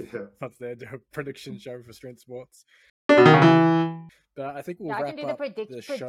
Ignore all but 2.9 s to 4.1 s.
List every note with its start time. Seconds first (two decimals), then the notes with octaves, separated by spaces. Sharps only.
3.09 D4
3.17 B2
3.26 D#3
3.34 C#3
3.42 E3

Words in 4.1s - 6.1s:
but I think we'll yeah, wrap I can do the, predict- the show.